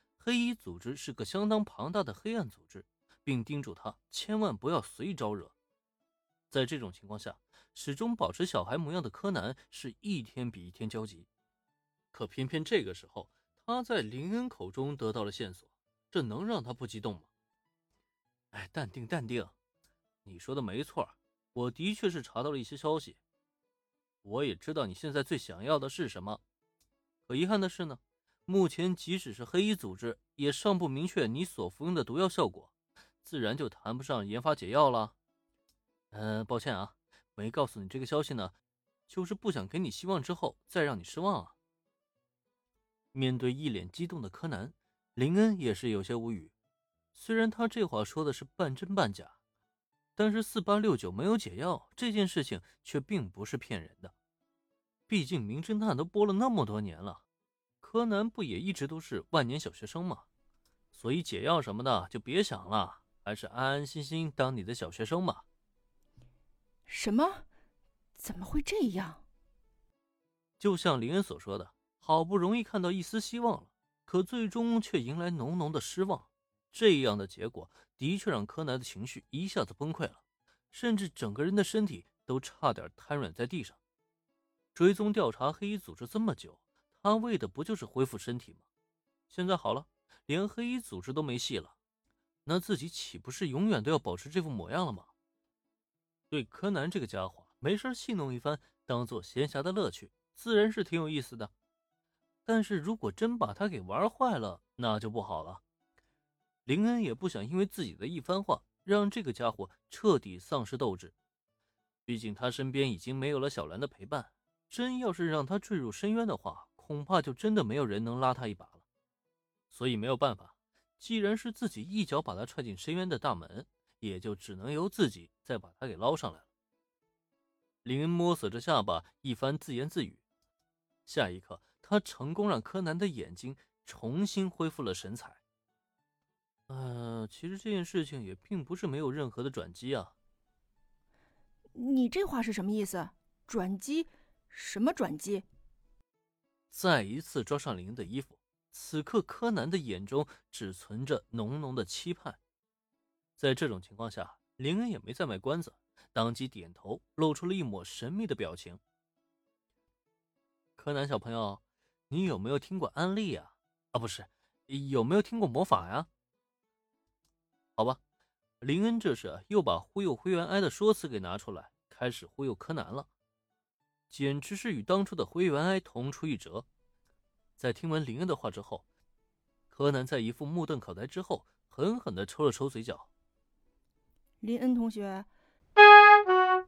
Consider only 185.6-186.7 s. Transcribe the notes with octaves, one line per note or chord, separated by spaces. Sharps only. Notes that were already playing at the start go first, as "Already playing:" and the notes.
G#4
F#4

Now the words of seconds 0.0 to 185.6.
黑衣组织是个相当庞大的黑暗组织，并叮嘱他千万不要随意招惹。在这种情况下，始终保持小孩模样的柯南是一天比一天焦急。可偏偏这个时候，他在林恩口中得到了线索，这能让他不激动吗？哎，淡定淡定，你说的没错。我的确是查到了一些消息，我也知道你现在最想要的是什么。可遗憾的是呢，目前即使是黑衣组织也尚不明确你所服用的毒药效果，自然就谈不上研发解药了。嗯，抱歉啊，没告诉你这个消息呢，就是不想给你希望之后再让你失望啊。面对一脸激动的柯南，林恩也是有些无语。虽然他这话说的是半真半假。但是四八六九没有解药这件事情却并不是骗人的，毕竟名侦探都播了那么多年了，柯南不也一直都是万年小学生吗？所以解药什么的就别想了，还是安安心心当你的小学生吧。什么？怎么会这样？就像林恩所说的，好不容易看到一丝希望了，可最终却迎来浓浓的失望。这样的结果的确让柯南的情绪一下子崩溃了，甚至整个人的身体都差点瘫软在地上。追踪调查黑衣组织这么久，他为的不就是恢复身体吗？现在好了，连黑衣组织都没戏了，那自己岂不是永远都要保持这副模样了吗？对柯南这个家伙，没事戏弄一番，当做闲暇的乐趣，自然是挺有意思的。但是如果真把他给玩坏了，那就不好了。林恩也不想因为自己的一番话让这个家伙彻底丧失斗志，毕竟他身边已经没有了小兰的陪伴，真要是让他坠入深渊的话，恐怕就真的没有人能拉他一把了。所以没有办法，既然是自己一脚把他踹进深渊的大门，也就只能由自己再把他给捞上来了。林恩摸索着下巴，一番自言自语。下一刻，他成功让柯南的眼睛重新恢复了神采。呃，其实这件事情也并不是没有任何的转机啊。你这话是什么意思？转机？什么转机？再一次抓上林恩的衣服，此刻柯南的眼中只存着浓浓的期盼。在这种情况下，林恩也没再卖关子，当即点头，露出了一抹神秘的表情。柯南小朋友，你有没有听过安利呀？啊，不是，有没有听过魔法呀？好吧，林恩这是又把忽悠灰原哀的说辞给拿出来，开始忽悠柯南了，简直是与当初的灰原哀同出一辙。在听完林恩的话之后，柯南在一副目瞪口呆之后，狠狠的抽了抽嘴角。林恩同学，